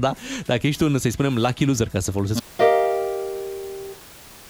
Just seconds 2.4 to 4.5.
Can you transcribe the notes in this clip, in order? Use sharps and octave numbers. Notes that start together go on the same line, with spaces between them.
G4 A#4 D#5 F5